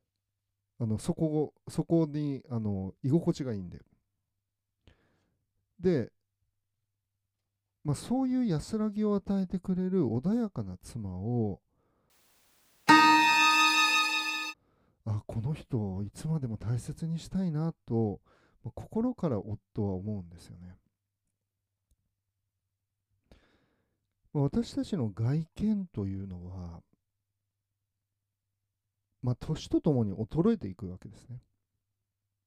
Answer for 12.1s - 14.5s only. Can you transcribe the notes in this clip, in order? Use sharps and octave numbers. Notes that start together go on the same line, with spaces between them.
D#4 A5 D#6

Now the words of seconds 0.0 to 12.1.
あのそこそこにあの居心地がいいんででまあ、そういう安らぎを与えてくれる穏やかな妻を